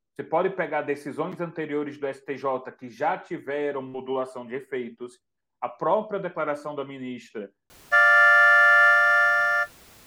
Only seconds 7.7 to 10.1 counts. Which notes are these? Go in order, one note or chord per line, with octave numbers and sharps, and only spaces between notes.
D5 F5